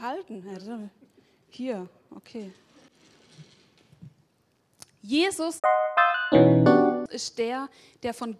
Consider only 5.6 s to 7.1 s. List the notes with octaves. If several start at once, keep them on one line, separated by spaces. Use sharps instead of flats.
D#5 F#5 C6
F5 C6 D#6 E6 G6 A6
F#6
B2 E3 B3 C#4 D#4
B3 D4 F#4 G4 D5 F#5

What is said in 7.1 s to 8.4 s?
ist der, der von